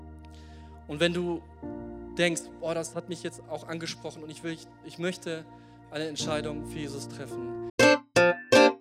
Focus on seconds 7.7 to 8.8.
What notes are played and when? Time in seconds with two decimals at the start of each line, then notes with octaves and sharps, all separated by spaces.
7.79 D4 A4 C5
8.16 F3
8.52 A#3 D4 G4 C5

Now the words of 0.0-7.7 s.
Und wenn du denkst, boah, das hat mich jetzt auch angesprochen und ich, will, ich möchte eine Entscheidung für Jesus treffen,